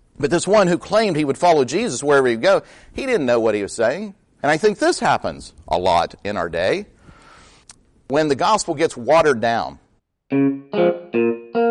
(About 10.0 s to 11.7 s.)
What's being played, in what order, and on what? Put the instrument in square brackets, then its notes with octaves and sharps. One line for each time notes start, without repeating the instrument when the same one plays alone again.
[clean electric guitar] C#3
F3 G#3
A#2
A#3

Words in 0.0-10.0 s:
But this one who claimed he would follow Jesus wherever he'd go, he didn't know what he was saying. And I think this happens a lot in our day. When the gospel gets watered down,